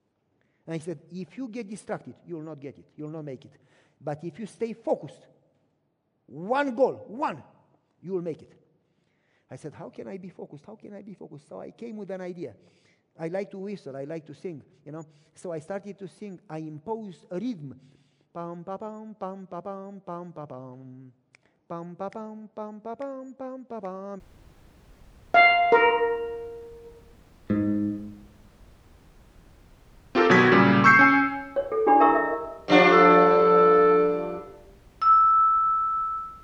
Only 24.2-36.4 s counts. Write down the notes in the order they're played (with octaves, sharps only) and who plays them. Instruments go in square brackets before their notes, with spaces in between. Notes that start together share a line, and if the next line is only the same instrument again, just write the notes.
[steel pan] F5
A#4
[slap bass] G#2
[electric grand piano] C4 F4 G4 A4 A#4
G#1 B2 F#3 F#4 G#6 B6
A#2 C#3 G3
C#6 E6 G6 C7 C#7
C#4 G#5
[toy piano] C#5
A4
D4 E4 G4 G#4 D5 B5
A#4 E5 A#5 C#6 E6
D#5 E5
[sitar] G2 F3 D4
[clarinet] A4
[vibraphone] E6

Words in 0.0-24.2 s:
And he said, If you get distracted, you will not get it, you will not make it. But if you stay focused, one goal, one, you will make it. I said, How can I be focused? How can I be focused? So I came with an idea. I like to whistle, I like to sing, you know. So I started to sing. I imposed a rhythm. Pam pa pam pam pa pam pam pa pam. Pam pa pam pam pa pam pam pa pam.